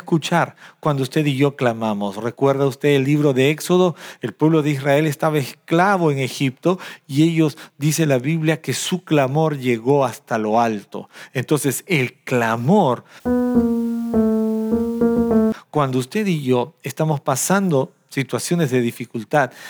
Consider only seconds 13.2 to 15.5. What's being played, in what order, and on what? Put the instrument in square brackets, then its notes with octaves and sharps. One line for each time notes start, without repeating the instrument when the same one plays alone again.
[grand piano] B3
A#3
A3
A#3
A#3
A#3
A3